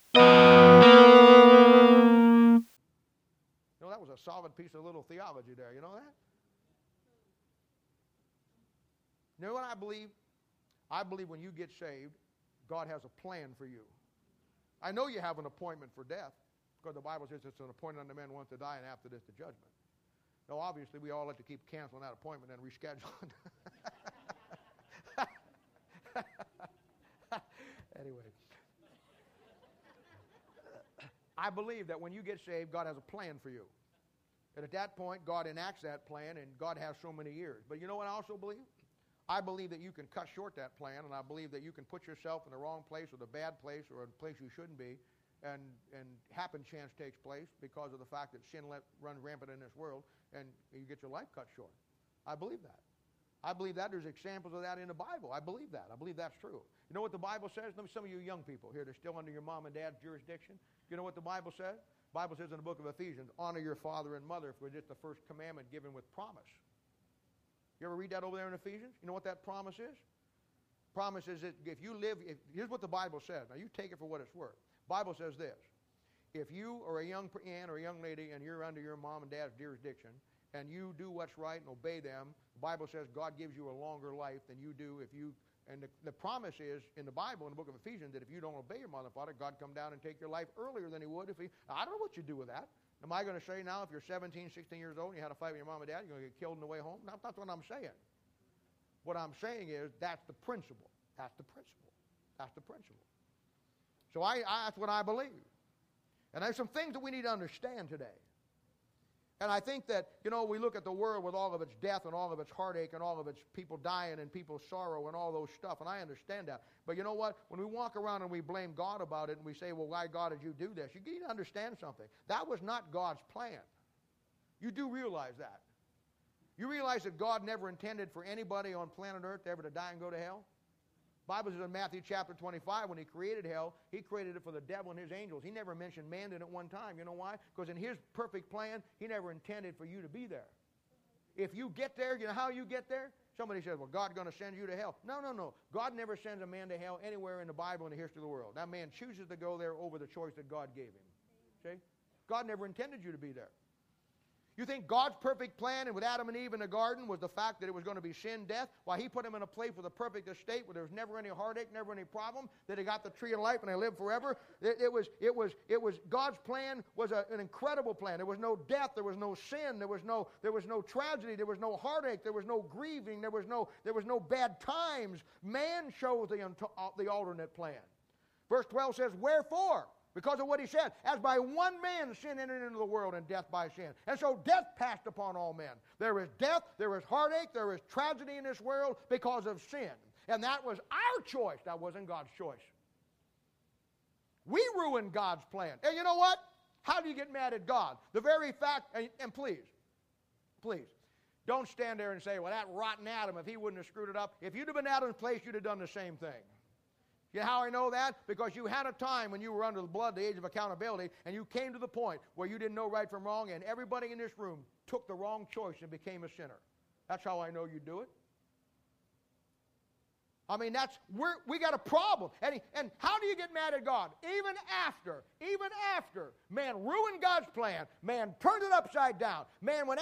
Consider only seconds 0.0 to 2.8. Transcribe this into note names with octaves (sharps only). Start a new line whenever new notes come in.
F3 B3 D#5
A#3 A#4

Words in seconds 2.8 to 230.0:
You know, that was a solid piece of little theology there. You know that? You know what I believe? I believe when you get saved, God has a plan for you. I know you have an appointment for death because the Bible says it's an appointment unto man once to die, and after this, the judgment. No, obviously, we all like to keep canceling that appointment and rescheduling. anyway. I believe that when you get saved, God has a plan for you. And at that point, God enacts that plan, and God has so many years. But you know what I also believe? I believe that you can cut short that plan, and I believe that you can put yourself in the wrong place or the bad place or a place you shouldn't be, and, and happen chance takes place because of the fact that sin let run rampant in this world, and you get your life cut short. I believe that. I believe that. There's examples of that in the Bible. I believe that. I believe that's true. You know what the Bible says? Some of you young people here, they're still under your mom and dad's jurisdiction. You know what the Bible says? The Bible says in the book of Ephesians, honor your father and mother, for it's the first commandment given with promise. You ever read that over there in Ephesians? You know what that promise is? Promise is that if you live, if, here's what the Bible says. Now you take it for what it's worth. Bible says this. If you are a young man or a young lady and you're under your mom and dad's jurisdiction and you do what's right and obey them, the Bible says God gives you a longer life than you do if you and the, the, promise is in the Bible, in the book of Ephesians, that if you don't obey your mother and father, God come down and take your life earlier than he would if he. I don't know what you do with that. Am I going to say now if you're 17, 16 years old and you had a fight with your mom and dad, you're going to get killed on the way home? No, that's what I'm saying. What I'm saying is that's the principle. That's the principle. That's the principle. So I, I, that's what I believe. And there's some things that we need to understand today. And I think that, you know, we look at the world with all of its death and all of its heartache and all of its people dying and people's sorrow and all those stuff, and I understand that. But you know what? When we walk around and we blame God about it and we say, well, why, God, did you do this? You need to understand something. That was not God's plan. You do realize that. You realize that God never intended for anybody on planet Earth ever to die and go to hell? Bible says in Matthew chapter 25, when he created hell, he created it for the devil and his angels. He never mentioned man in it one time. You know why? Because in his perfect plan, he never intended for you to be there. If you get there, you know how you get there? Somebody says, well, God's going to send you to hell. No, no, no. God never sends a man to hell anywhere in the Bible in the history of the world. That man chooses to go there over the choice that God gave him. See? God never intended you to be there. You think God's perfect plan and with Adam and Eve in the garden was the fact that it was going to be sin, death? Why He put them in a place with a perfect estate where there was never any heartache, never any problem, that they got the tree of life and they lived forever? It, it was, it was, it was, God's plan was a, an incredible plan. There was no death, there was no sin, there was no, there was no tragedy, there was no heartache, there was no grieving, there was no, there was no bad times. Man chose the, uh, the alternate plan. Verse 12 says, Wherefore? Because of what he said. As by one man sin entered into the world, and death by sin. And so death passed upon all men. There is death, there is heartache, there is tragedy in this world because of sin. And that was our choice, that wasn't God's choice. We ruined God's plan. And you know what? How do you get mad at God? The very fact, and, and please, please, don't stand there and say, well, that rotten Adam, if he wouldn't have screwed it up, if you'd have been Adam's place, you'd have done the same thing. You know how I know that? Because you had a time when you were under the blood, the age of accountability, and you came to the point where you didn't know right from wrong, and everybody in this room took the wrong choice and became a sinner. That's how I know you do it. I mean, that's we're, we got a problem. And, he, and how do you get mad at God? Even after, even after man ruined God's plan, man turned it upside down, man went